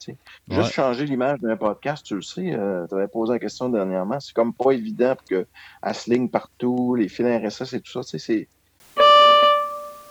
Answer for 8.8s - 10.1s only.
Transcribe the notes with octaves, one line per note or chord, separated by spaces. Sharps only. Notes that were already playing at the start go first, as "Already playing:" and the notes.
D5